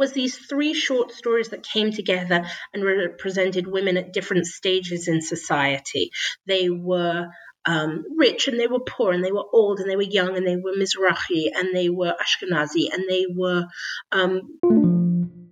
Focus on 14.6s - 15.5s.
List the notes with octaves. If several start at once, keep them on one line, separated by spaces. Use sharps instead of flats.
F4
A3
D4
F3